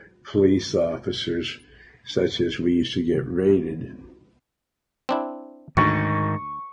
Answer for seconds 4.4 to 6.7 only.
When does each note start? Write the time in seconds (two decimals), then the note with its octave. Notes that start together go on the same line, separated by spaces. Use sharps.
5.09 C4 D4 E4
5.77 D2 G#2 D#3 C#6 D#6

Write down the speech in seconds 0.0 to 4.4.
police officers, such as we used to get raided